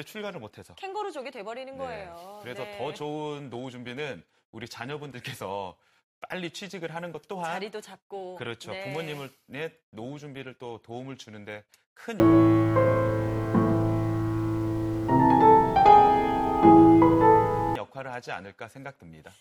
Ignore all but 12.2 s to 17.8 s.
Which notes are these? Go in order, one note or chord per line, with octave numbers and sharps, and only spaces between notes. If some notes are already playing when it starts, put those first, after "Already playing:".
Already playing: A2 E3 C#5
C5 C6
A2 E3
C3 E3 A#5
A5
G#5
A4 A5
G5
G#4 G#5
A2 E3 G#4 G#5
B4 B5
A4 A5